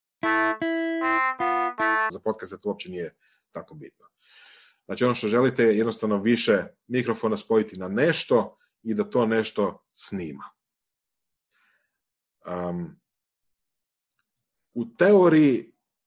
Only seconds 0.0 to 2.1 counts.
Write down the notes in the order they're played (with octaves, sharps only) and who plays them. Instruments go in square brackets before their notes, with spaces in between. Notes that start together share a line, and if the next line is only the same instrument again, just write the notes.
[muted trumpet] A3 [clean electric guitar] E4
[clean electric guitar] E4
[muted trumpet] C4
[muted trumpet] B3 [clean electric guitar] F4
[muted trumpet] A3 [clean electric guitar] E4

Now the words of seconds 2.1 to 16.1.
za podcast to uopće nije tako bitno. Znači ono što želite je jednostavno više mikrofona spojiti na nešto i da to nešto snima. Um, u teoriji